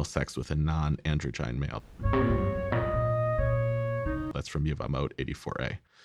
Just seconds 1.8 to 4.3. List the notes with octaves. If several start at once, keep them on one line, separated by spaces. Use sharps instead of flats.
A#2
G#2 C#5
C3
A#2
G#2
F#2
F#2
A#2 D#5
G#2
A#2
A#2 C#5
C#3 D#4